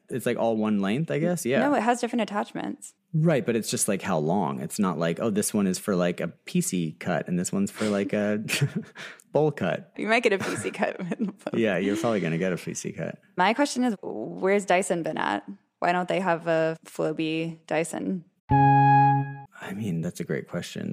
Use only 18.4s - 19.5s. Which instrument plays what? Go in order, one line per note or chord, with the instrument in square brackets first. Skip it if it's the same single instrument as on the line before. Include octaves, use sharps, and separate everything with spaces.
[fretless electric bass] C#3 [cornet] G#5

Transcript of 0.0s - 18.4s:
It's like all one length, I guess. Yeah. No, it has different attachments. Right, but it's just like how long. It's not like, oh, this one is for like a PC cut and this one's for like a bowl cut. You might get a PC cut. Yeah, you're probably going to get a PC cut. My question is, where's Dyson been at? Why don't they have a Flowbee Dyson?